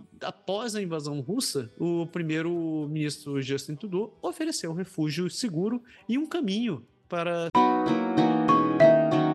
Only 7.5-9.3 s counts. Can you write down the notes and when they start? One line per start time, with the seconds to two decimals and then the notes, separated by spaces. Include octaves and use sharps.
7.55 F#3 B3 D#4 F#4 B5
7.86 F#3 A#3 E4
8.17 E3 A#3 D#4 F#4
8.48 B2 G#3 C#4 G#4 C#6
8.80 D#3 A#3 D#4 E5
9.11 D#3 F#3 C#4 F#4